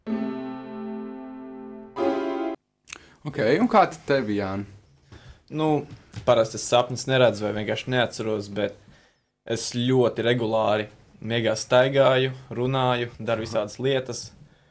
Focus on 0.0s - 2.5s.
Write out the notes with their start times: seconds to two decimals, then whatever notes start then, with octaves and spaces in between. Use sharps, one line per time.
0.07 C3 A3
1.96 C#4 E4 F4 G4 G#4 B5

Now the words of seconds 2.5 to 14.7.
Ok, un kā tev, Jāni? Nu, parasti es sapņus neredzu vai vienkārši neatceros, bet es ļoti regulāri miegā staigāju, runāju, daru visādas lietas.